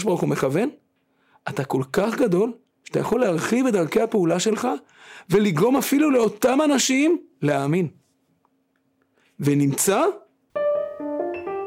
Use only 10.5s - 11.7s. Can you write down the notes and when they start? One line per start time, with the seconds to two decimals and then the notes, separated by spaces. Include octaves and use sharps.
10.56 D5
10.75 D#5
11.00 D4
11.19 F4
11.34 E7
11.47 G4